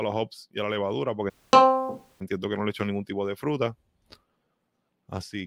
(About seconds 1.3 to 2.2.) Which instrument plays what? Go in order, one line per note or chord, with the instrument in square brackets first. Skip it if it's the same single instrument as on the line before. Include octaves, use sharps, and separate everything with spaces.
[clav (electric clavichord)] C4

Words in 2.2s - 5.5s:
entiendo que no le he hecho ningún tipo de fruta. Así